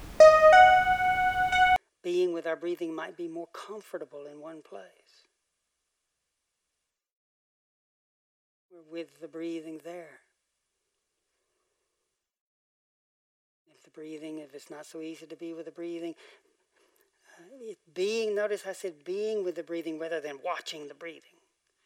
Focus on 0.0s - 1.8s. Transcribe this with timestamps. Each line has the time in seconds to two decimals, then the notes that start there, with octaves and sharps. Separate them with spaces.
0.20 D#5
0.53 F#5
1.52 F#5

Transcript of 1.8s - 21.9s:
being with our breathing might be more comfortable in one place. We're with the breathing there. If the breathing, if it's not so easy to be with the breathing, being, notice I said being with the breathing rather than watching the breathing